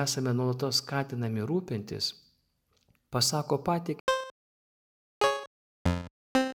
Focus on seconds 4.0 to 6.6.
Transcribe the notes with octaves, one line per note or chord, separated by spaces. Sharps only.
C5
G#4 C#5
F2
C4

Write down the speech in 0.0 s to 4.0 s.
esame nuolatos skatinami rūpintis, pasako patį